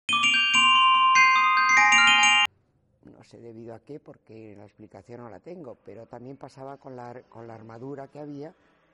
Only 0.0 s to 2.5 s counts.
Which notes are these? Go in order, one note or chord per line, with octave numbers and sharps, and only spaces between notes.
D6 D#7 G7
D7 F7
G6
C6 D7 F7
C6
C6
G6 C7 D#7
D#6
G6
C7
G#5 A#6 D7
D7 F7
F6
D#7 G7
G#5 D7 F7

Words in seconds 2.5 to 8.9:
no sé debido a qué, porque la explicación no la tengo, pero también pasaba con la, con la armadura que había,